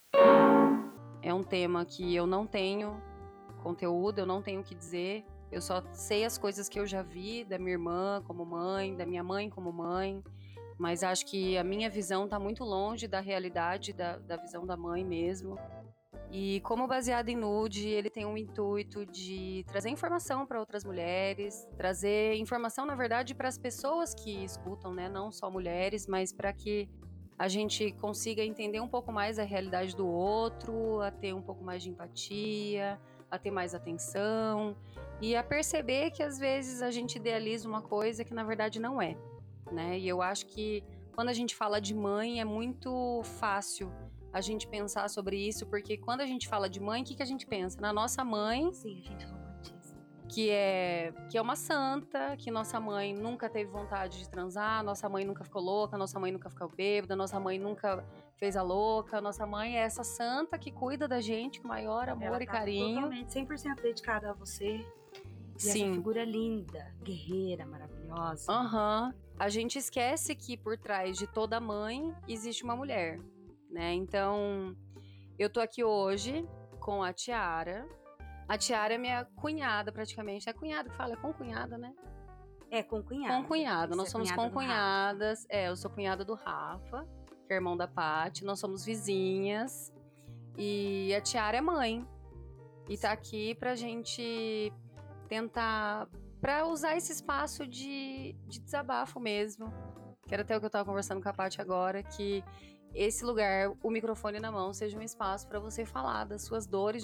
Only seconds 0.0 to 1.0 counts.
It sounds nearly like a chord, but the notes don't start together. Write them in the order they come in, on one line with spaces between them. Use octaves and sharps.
C#5 A#4 G4 A3 C#4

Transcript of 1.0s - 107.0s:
é um tema que eu não tenho conteúdo, eu não tenho o que dizer. Eu só sei as coisas que eu já vi da minha irmã como mãe, da minha mãe como mãe. Mas acho que a minha visão está muito longe da realidade da, da visão da mãe mesmo. E como baseado em nude, ele tem um intuito de trazer informação para outras mulheres, trazer informação, na verdade, para as pessoas que escutam, né? Não só mulheres, mas para que a gente consiga entender um pouco mais a realidade do outro, a ter um pouco mais de empatia, a ter mais atenção e a perceber que às vezes a gente idealiza uma coisa que na verdade não é, né? E eu acho que quando a gente fala de mãe é muito fácil a gente pensar sobre isso, porque quando a gente fala de mãe, o que, que a gente pensa? Na nossa mãe. Sim, a gente que é que é uma santa, que nossa mãe nunca teve vontade de transar, nossa mãe nunca ficou louca, nossa mãe nunca ficou bêbada, nossa mãe nunca fez a louca, nossa mãe é essa santa que cuida da gente com maior amor Ela e tá carinho. Totalmente 100% dedicada a você. E Sim. essa figura linda, guerreira, maravilhosa. Aham. A gente esquece que por trás de toda mãe existe uma mulher, né? Então, eu tô aqui hoje com a Tiara, a Tiara é minha cunhada, praticamente. É cunhada que fala, é com cunhada, né? É, com cunhada. Com cunhada. Nós Você é somos cunhada com cunhadas. É, eu sou cunhada do Rafa, que é irmão da Paty. Nós somos vizinhas. E a Tiara é mãe. E tá aqui pra gente tentar. pra usar esse espaço de, de desabafo mesmo. Que era até o que eu tava conversando com a Paty agora, que esse lugar, o microfone na mão, seja um espaço pra você falar das suas dores